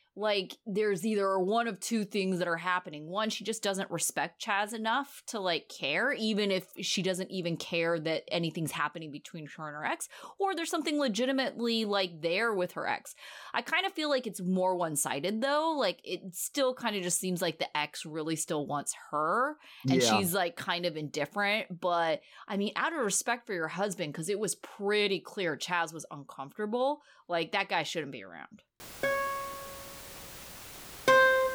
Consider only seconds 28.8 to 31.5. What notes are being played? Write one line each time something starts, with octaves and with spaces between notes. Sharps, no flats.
C#5
C5